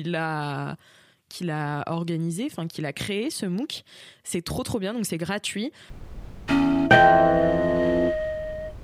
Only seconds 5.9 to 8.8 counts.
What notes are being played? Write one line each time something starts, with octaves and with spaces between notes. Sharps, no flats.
E2 C#4
F2 E3 B3 D#5 G5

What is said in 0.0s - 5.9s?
l'a qui l'a organisé, enfin qui l'a créé ce MOOC. C'est trop trop bien, donc c'est gratuit.